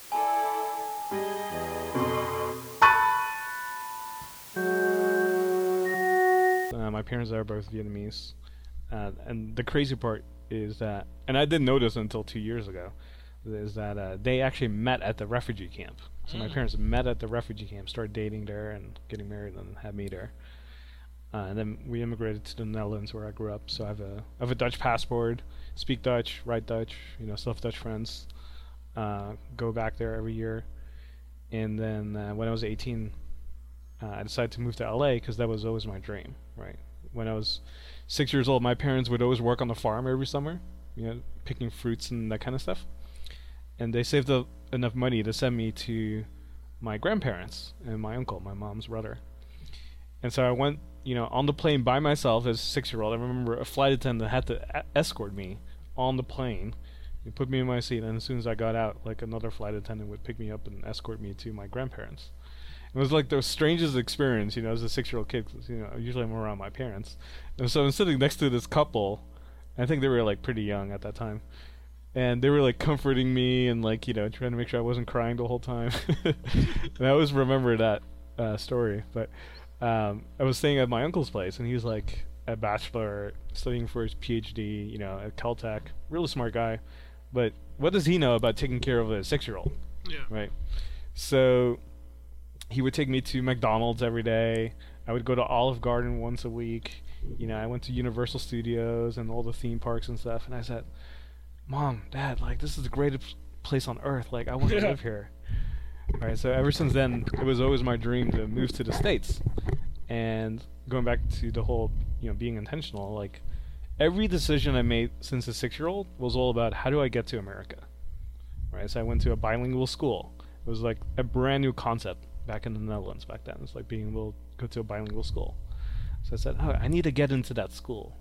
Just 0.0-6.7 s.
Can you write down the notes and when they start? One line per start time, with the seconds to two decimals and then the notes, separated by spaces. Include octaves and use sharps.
0.12 E4 A4 D5 G#5 A5
1.11 G3 G#4 D#5
1.51 E2
1.95 F2 B2 A4 D#5 C6
2.82 A5 B5 C#6 F#6 A6 D#7
4.56 F#3 G#3 G6
5.85 F#4 A#6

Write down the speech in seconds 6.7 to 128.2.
Uh, my parents are both Vietnamese. Uh, and the crazy part is that, and I didn't know this until two years ago, is that uh, they actually met at the refugee camp. So my parents met at the refugee camp, started dating there, and getting married, and had me there. Uh, and then we immigrated to the Netherlands where I grew up. So I have a I have a Dutch passport, speak Dutch, write Dutch. You know, still have Dutch friends. Uh, go back there every year and then uh, when I was 18, uh, I decided to move to LA because that was always my dream. Right when I was six years old, my parents would always work on the farm every summer, you know, picking fruits and that kind of stuff. And they saved enough money to send me to my grandparents and my uncle, my mom's brother. And so I went, you know, on the plane by myself as a six-year-old. I remember a flight attendant had to a- escort me on the plane. He put me in my seat, and as soon as I got out, like another flight attendant would pick me up and escort me to my grandparents. It was like the strangest experience, you know, as a six-year-old kid. 'cause, you know, usually I'm around my parents, and so I'm sitting next to this couple. I think they were like pretty young at that time, and they were like comforting me and like you know trying to make sure I wasn't crying the whole time. and I always remember that uh, story. But um, I was staying at my uncle's place, and he was like a bachelor studying for his PhD, you know, at Caltech. Really smart guy. But what does he know about taking care of a six-year-old? Yeah. right? So he would take me to McDonald's every day. I would go to Olive Garden once a week. You know, I went to Universal Studios and all the theme parks and stuff. And I said, "Mom, Dad, like this is the greatest place on earth. Like I want to live here." All right. So ever since then, it was always my dream to move to the states. and going back to the whole you know being intentional, like every decision I made since a six year old was all about how do I get to America, right? So I went to a bilingual school. It was like a brand new concept back in the Netherlands back then. It's like being able to go to a bilingual school. So I said, oh, I need to get into that school.